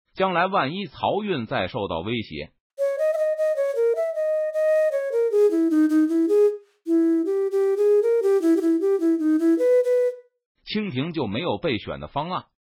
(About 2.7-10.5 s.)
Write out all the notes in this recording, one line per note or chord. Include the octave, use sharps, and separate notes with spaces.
C#5
D#5
E5
D#5
D#5
C#5
A#4
E5
D#5
D#5
C#5
A#4
G#4
E4
D#4
D#4
E4
G#4
E4
G4
G4
G#4
A#4
G4
E4
G4
E4
G4
E4
D#4
E4
B4
B4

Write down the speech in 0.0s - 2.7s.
将来万一漕运再受到威胁，